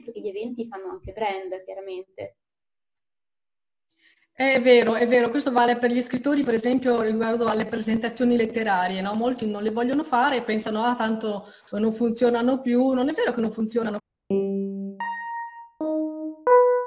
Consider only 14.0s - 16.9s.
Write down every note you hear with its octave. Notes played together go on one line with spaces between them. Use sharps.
G3
A#5
D#4
B4